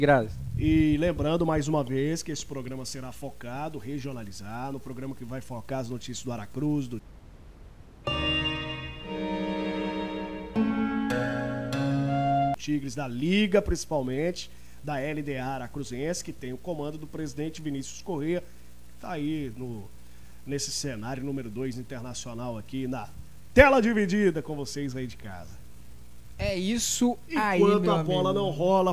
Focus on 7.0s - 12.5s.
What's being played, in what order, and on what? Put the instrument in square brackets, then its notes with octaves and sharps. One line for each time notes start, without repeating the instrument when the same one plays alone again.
[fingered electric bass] D2 C3 [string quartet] D#3 D#4 [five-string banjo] D5 [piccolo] F7
[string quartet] F#3 G3 D#4 A4 A#4 C#5
[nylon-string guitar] A3 [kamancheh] C#4
[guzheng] B2
C#3
[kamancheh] F5